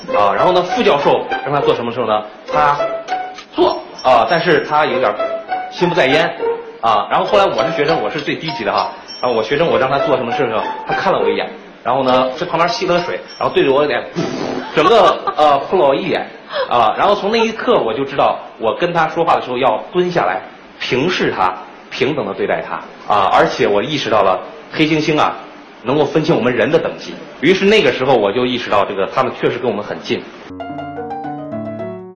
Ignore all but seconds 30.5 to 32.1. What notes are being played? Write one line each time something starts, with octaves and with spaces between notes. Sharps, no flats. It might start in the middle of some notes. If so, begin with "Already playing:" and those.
Already playing: F#2
F5
D3
F5
A#3 F#5
G5
D3 F#5
D#5
A2 E5
E5
F#3 E5